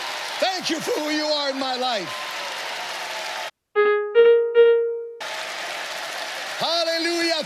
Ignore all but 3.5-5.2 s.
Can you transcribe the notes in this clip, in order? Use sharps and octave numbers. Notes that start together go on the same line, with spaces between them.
G#4
A#4
A#4